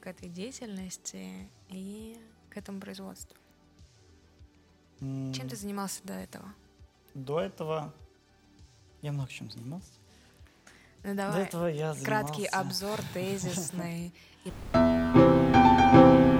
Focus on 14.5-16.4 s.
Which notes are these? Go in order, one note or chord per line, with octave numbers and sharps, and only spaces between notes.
E2 E5
C3 E3 C4
E2 G5
A5
G5
C3 E3 C4